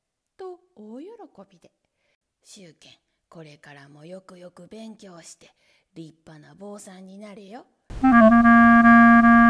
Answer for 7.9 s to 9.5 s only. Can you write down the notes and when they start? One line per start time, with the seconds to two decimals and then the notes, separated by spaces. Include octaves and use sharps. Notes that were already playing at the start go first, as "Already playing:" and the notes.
8.03 C4
8.12 A#3
8.21 A3
8.30 A#3
8.43 A#3
8.83 A#3
9.22 A#3